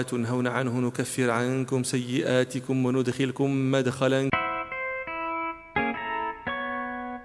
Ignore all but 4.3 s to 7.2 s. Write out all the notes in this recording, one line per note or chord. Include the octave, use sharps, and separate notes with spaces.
E4 C5 E5 F#5
C5
E4
A#3 C#4 G#4
E4 A4 A#5
B3 C#5 C#6